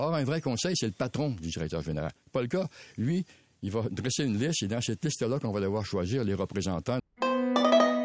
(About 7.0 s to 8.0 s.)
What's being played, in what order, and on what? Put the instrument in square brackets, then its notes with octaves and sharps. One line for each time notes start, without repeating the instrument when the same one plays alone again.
[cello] B3 [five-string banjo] C5
[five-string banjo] D5
D#5
E5
D#5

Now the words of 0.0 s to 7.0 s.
Or, un vrai conseil, c'est le patron du directeur général. Pas le cas. Lui, il va dresser une liste et dans cette liste-là qu'on va devoir choisir les représentants